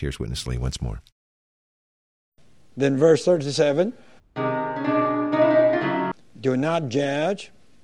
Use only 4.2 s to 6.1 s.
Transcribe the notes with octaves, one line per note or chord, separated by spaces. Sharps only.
C3 D#3 G#3
C#4
B2 G#3 D4
B2 G#3 D#4
E4
D#4
F4
C#3 F#3 A3 E4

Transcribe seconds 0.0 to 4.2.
Here's Witness Lee once more. Then verse 37